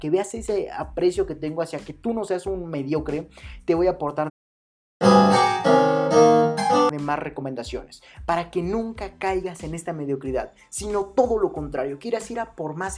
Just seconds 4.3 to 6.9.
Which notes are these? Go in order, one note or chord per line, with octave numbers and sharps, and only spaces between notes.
D2 G2 C4 B4 G#5 D#6
F#4 G#4 G5 A#5 C#6 D6
C3 D#3 C#4
D#3 A#3 D#4
G5 G#5 C6
B3 D4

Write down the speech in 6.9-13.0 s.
de más recomendaciones, para que nunca caigas en esta mediocridad, sino todo lo contrario, quieras ir a por más